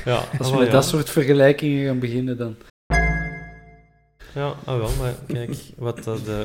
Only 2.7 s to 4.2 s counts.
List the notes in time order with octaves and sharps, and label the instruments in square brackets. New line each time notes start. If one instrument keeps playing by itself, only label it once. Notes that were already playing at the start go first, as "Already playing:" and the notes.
[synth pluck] A1 D3 F5 G#6 C7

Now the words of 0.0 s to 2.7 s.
Ja, Als we met ja. dat soort vergelijkingen gaan beginnen, dan...